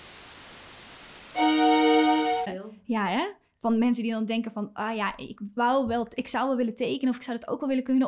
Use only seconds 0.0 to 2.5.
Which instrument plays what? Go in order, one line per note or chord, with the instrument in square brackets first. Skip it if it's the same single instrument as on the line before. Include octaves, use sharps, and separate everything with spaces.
[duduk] D#4 [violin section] A#4 F#5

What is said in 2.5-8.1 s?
ja hè, van mensen die dan denken van, ah ja, ik wou wel, ik zou wel willen tekenen of ik zou dat ook wel willen kunnen.